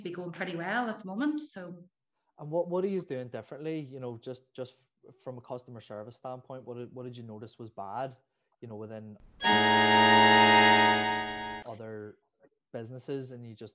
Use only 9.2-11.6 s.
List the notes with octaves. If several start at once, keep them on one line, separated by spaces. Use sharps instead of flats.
A2 D#4 G#4 F#5 A#5 G#6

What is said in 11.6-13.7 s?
other businesses and you just